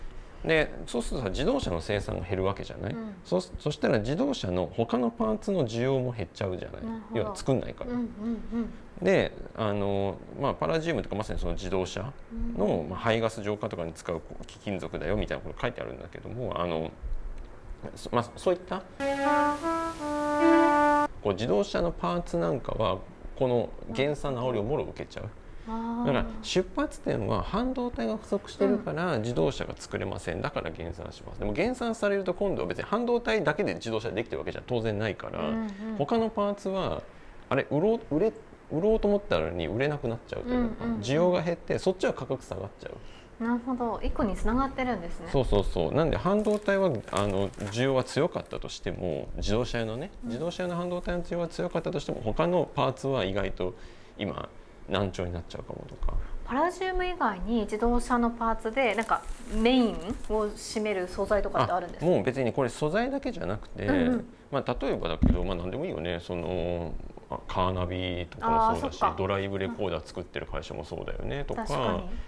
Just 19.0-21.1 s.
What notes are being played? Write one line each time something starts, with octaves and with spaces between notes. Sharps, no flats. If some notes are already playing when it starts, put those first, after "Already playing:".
Already playing: C#4
D4
E4
D4
E4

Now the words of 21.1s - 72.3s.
こう自動車のパーツなんかはこの減産の煽りをもろ受けちゃう。あだから出発点は半導体が不足してるから自動車が作れません。だから減産します。でも減産されると今度は別に半導体だけで自動車できてるわけじゃ当然ないから、うんうん。他のパーツはあれ売ろう売れ売ろうと思ったのに売れなくなっちゃうというか、うんうんうん。需要が減ってそっちは価格下がっちゃう、なるほど。一個に繋がってるんですね。そうそうそう。なんで半導体はあの需要は強かったとしても自動車用のね自動車用の半導体の需要は強かったとしても他のパーツは意外と今難聴になっちゃうかもとか。パラジウム以外に自動車のパーツでなんかメインを占める素材とかってあるんですか？もう別にこれ素材だけじゃなくて、うんうん。まあ、例えばだけど、まあ、何でもいいよね。そのあカーナビとかもそうだしドライブレコーダー作ってる会社もそうだよねとか